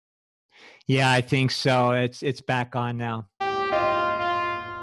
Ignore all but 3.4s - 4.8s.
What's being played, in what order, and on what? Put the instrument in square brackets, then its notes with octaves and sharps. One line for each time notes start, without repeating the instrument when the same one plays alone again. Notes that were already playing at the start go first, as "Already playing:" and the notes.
Already playing: [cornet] G4 [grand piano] G5
[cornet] F4 [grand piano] D#5
[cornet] F4